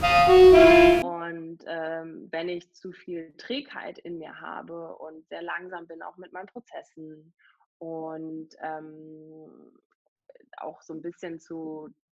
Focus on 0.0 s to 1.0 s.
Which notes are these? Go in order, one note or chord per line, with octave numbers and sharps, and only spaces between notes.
F5 D#6
F#4
E4 F4